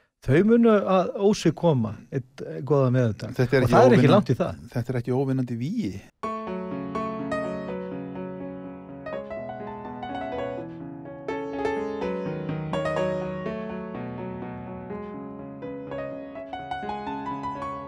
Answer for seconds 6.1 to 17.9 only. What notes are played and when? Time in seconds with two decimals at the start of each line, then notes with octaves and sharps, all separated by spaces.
6.23 A3 C#6
6.47 F#3
6.71 C#3
6.95 A3 C#6
7.19 C#3
7.32 D#5
7.44 F#3
7.68 F#3 B4
7.91 C#3
8.15 F#3
8.40 C#4
8.64 C#3
8.89 C#3
9.06 D#5
9.13 G#3 C#5
9.30 E5
9.37 B2
9.49 F#5
9.60 G#3
9.67 A5
9.85 B2 A5
10.03 F#5
10.09 C#4
10.15 F#5
10.21 E5
10.32 B2 B4
10.38 C#5
10.57 E3
10.80 C#3
11.05 C#4
11.28 C#4 A4
11.53 C#4
11.58 G#4
11.65 A4
11.77 G#3
12.01 F#3 B4
12.26 D#3
12.49 D#3
12.73 D#3 C#5
12.85 D#5
12.96 F#3 C#5
13.21 F#3
13.46 A3
13.69 F#3
13.95 B2
14.18 F#3
14.42 B2
14.67 F#3
14.90 G#3
15.14 C#3
15.39 C#3
15.62 C#3 B4
15.87 C#3 C#5
15.98 D#5
16.11 C#3
16.35 C#4 E5
16.53 F#5
16.59 C#3
16.71 F#5
16.83 G#3
16.89 G#5
17.07 C#3 A5
17.26 B5
17.31 C#3
17.43 B5
17.55 C#4
17.62 C#6